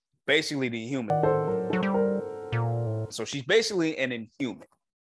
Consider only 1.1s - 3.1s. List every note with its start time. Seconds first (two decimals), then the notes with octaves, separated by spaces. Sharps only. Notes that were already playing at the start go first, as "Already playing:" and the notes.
Already playing: D#3 D5 F#5
1.23 A4 C5
1.47 F#3 A#4
1.70 F#3 A4
1.83 G3
1.94 A#4
2.52 A#2
2.87 A2